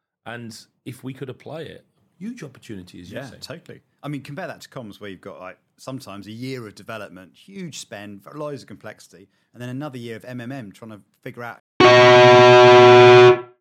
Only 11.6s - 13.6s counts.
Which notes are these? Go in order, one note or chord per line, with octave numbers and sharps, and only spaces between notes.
F#4 D#5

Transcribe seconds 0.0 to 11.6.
And if we could apply it, huge opportunity, as you yeah, say. totally. I mean, compare that to comms, where you've got like sometimes a year of development, huge spend, loads of complexity, and then another year of MMM trying to figure out